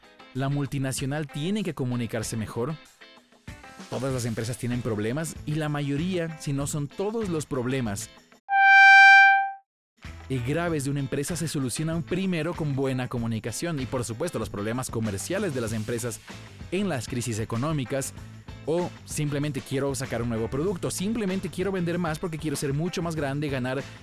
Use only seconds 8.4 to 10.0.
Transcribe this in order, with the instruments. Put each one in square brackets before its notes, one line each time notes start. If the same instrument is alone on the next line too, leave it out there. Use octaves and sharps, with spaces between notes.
[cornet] G5